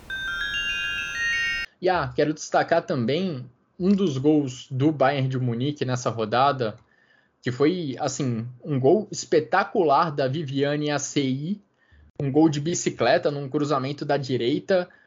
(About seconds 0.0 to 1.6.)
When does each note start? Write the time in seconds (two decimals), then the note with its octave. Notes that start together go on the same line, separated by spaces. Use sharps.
0.10 G6
0.28 F6
0.41 G#6
0.54 F7
0.69 D#7
0.84 G#6
0.98 E7
1.15 A#6
1.33 C#7
1.47 C#7